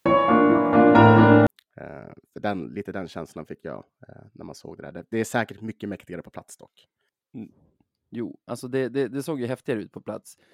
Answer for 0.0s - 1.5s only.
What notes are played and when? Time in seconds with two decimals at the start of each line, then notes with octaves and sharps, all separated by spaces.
0.05 E3 C#5 C#6
0.28 A#3 D4 F4
0.50 E3
0.73 A#3 D4 F4
0.95 A2 A#4 A#5
1.16 E3 A#3 D4